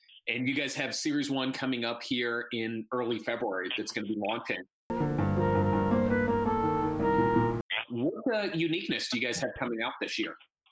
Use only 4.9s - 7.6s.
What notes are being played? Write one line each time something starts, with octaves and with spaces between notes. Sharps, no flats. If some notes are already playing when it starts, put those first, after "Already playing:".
Already playing: F3 A#3 A#4
D3
G2
F3 A#4
G2
A#4
G2
A#3 C5
A#3 B4
A#3 A#4
A#3 A4
D#3
D#3
C2 A#4
A#2
A#2